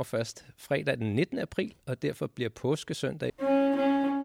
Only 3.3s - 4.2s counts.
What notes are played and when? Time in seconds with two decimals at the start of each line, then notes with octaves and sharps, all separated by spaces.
3.41 C#4
3.76 C#4